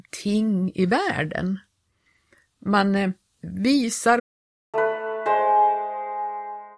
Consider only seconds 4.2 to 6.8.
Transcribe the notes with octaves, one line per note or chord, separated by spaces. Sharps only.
A3 B4
G#3 C5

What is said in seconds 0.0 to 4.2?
ting i världen. Man eh, visar